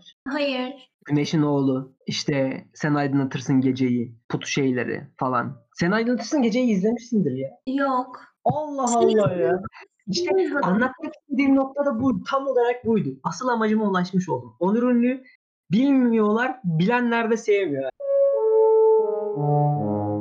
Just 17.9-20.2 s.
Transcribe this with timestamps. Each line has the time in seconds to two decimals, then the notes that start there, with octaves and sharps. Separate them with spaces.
18.01 C#5
18.34 A4
18.99 G#3
19.35 D3
19.76 G#2